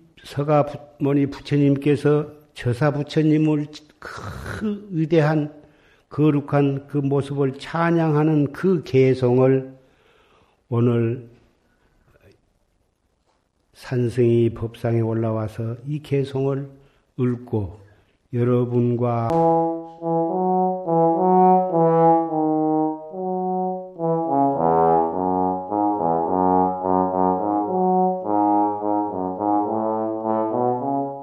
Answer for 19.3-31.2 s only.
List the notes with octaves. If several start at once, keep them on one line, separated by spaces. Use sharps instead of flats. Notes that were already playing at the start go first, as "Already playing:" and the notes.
Already playing: E3
E3
F#3
E3
F#3
E3
D#3
F#3
E3
C#3
E2
F#2
G#2
E2
F#2
F#2
F#2
G#2
F#3
G#2
G#2
F#2
G#2
A2
A2
B2
C#3